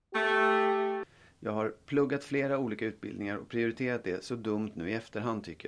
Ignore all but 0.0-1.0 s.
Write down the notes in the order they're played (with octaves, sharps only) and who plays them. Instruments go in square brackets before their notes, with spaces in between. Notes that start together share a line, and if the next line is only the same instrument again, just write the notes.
[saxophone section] A3 [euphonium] G4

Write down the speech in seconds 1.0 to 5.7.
Jag har pluggat flera olika utbildningar och prioriterat det så dumt nu i efterhand tycker